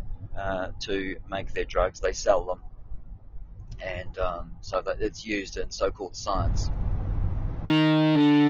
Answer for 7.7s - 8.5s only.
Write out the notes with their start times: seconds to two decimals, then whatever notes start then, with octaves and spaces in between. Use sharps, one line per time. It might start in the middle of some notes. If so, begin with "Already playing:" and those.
Already playing: D#3
8.15 D3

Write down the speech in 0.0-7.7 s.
uh, to make their drugs. They sell them, and um, so that it's used in so-called science.